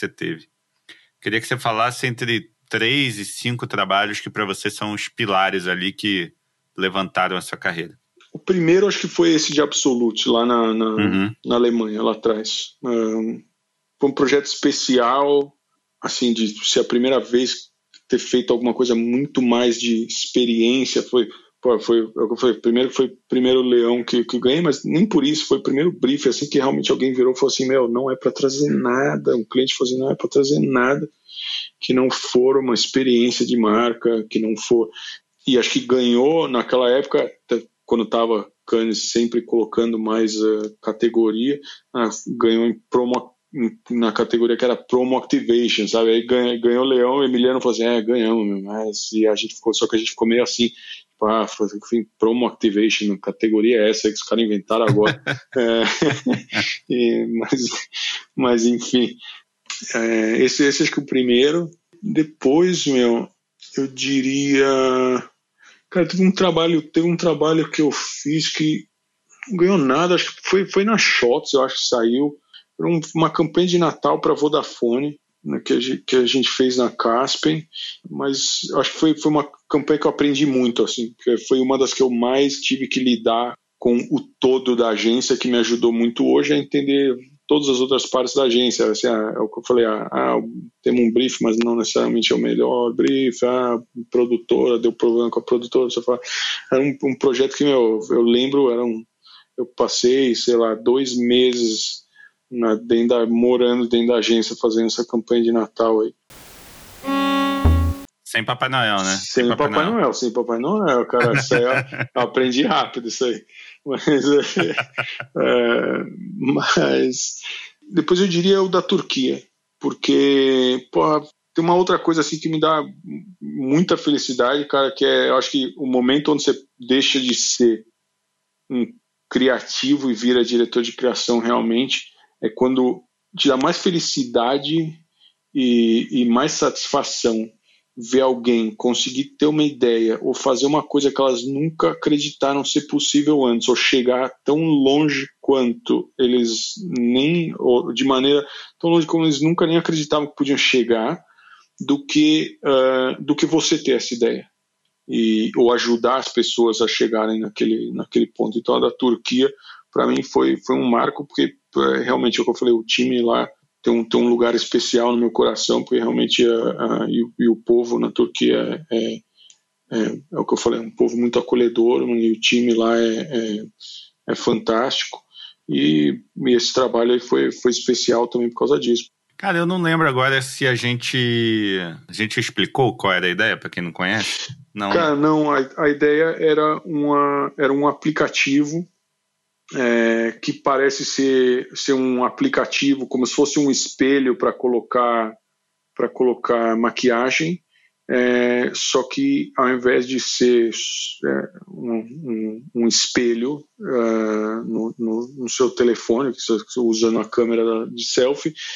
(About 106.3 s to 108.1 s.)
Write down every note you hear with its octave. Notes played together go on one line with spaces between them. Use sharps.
G3 C#4
E2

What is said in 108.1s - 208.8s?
Sem Papai Noel, né? Sem, sem Papai, Papai Noel. Noel. sem Papai Noel, cara. Isso aí eu, aprendi rápido isso aí. Mas, é, é, mas depois eu diria o da Turquia, porque pô, tem uma outra coisa assim que me dá muita felicidade, cara, que é, eu acho que o momento onde você deixa de ser um criativo e vira diretor de criação realmente é quando te dá mais felicidade e, e mais satisfação ver alguém conseguir ter uma ideia ou fazer uma coisa que elas nunca acreditaram ser possível antes, ou chegar tão longe quanto eles nem, ou de maneira tão longe como eles nunca nem acreditavam que podiam chegar, do que, uh, do que você ter essa ideia. E, ou ajudar as pessoas a chegarem naquele, naquele ponto. Então a da Turquia, para mim, foi, foi um marco, porque é, realmente, é o que eu falei, o time lá tem um, tem um lugar especial no meu coração, porque realmente a, a, e, e, o povo na Turquia é, é, é, é, o que eu falei, é um povo muito acolhedor, e o time lá é, é, é fantástico. E, e, esse trabalho aí foi, foi especial também por causa disso. Cara, eu não lembro agora se a gente a gente explicou qual era a ideia para quem não conhece. Não. Cara, não. A, a ideia era uma era um aplicativo é, que parece ser, ser um aplicativo, como se fosse um espelho para colocar para colocar maquiagem. É, só que ao invés de ser é, um, um, um, espelho uh, no, no, no, seu telefone, que você usando a câmera de selfie,